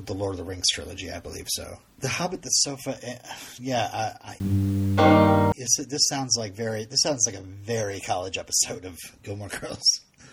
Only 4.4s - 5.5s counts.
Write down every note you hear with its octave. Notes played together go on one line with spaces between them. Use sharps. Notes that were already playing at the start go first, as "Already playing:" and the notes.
Already playing: G2
D#3 G3 A#3 D#4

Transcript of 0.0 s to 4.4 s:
the Lord of the Rings trilogy, I believe so. The Hobbit, the Sofa, eh, yeah. I, I,